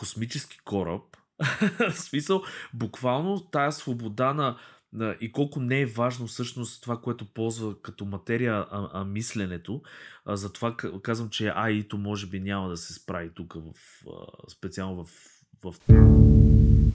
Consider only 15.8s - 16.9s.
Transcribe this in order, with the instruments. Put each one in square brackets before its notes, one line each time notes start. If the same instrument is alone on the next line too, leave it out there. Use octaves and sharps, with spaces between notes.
[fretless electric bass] G#1 D2 A2 D3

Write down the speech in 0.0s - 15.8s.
космически кораб, в смисъл, буквално тая свобода на, и колко не е важно всъщност това, което ползва като материя а, а мисленето. А, затова казвам, че AI-то може би няма да се справи тук в, а, специално в в